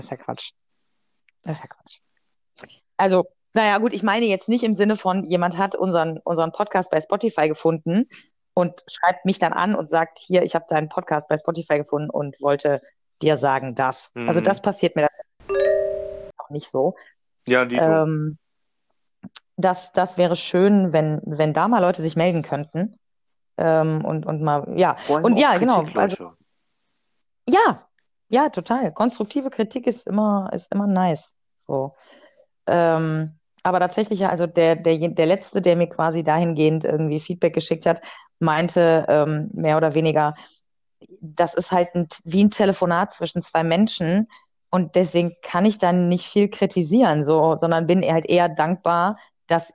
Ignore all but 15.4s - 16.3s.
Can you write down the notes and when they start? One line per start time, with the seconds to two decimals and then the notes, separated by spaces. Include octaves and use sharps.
15.49 G4
15.55 C#5
15.60 D5
15.65 D#5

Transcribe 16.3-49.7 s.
auch nicht so. Ja, Dito. Ähm, das, das wäre schön, wenn, wenn da mal Leute sich melden könnten. Ähm, und, und mal, ja. Vor allem und ja, genau, Kritik, also- Leute. Ja, ja, total. Konstruktive Kritik ist immer, ist immer nice. So. Ähm, aber tatsächlich, also der, der, der Letzte, der mir quasi dahingehend irgendwie Feedback geschickt hat, meinte ähm, mehr oder weniger, das ist halt ein, wie ein Telefonat zwischen zwei Menschen und deswegen kann ich dann nicht viel kritisieren, so, sondern bin halt eher dankbar, dass